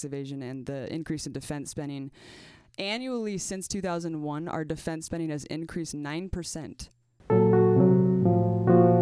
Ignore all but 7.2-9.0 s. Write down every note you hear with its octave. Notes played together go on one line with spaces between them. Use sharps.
A#2 F#3 A4
F#4
C3 F#3
A2 F3
A#2 F3 F#4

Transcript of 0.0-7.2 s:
evasion and the increase in defense spending, annually since 2001, our defense spending has increased nine percent.